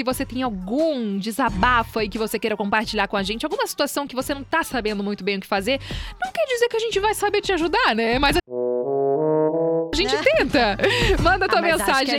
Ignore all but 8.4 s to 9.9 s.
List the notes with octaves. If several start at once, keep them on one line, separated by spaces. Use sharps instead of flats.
B2
C#3
D#3
E3